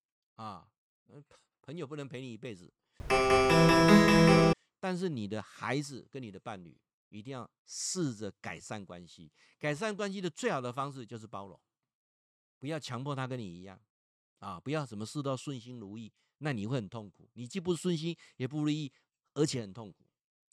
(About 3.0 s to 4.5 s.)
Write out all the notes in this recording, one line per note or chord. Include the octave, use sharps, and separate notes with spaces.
C3
C3
E3
E3
G#3
E3
C3